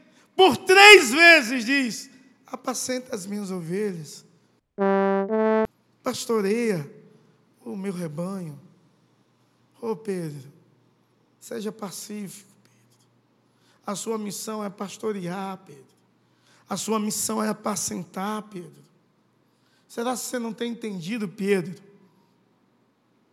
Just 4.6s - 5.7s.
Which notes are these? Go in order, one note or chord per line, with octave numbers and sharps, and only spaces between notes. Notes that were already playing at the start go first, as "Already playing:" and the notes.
G3
A3